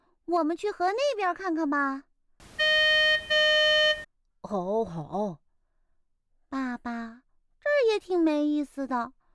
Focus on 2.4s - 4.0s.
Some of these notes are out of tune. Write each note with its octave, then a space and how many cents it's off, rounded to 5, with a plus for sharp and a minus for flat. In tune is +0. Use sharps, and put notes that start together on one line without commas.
D#5 -15
D#5 -30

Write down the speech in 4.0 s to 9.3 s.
好好。爸爸，这儿也挺没意思的。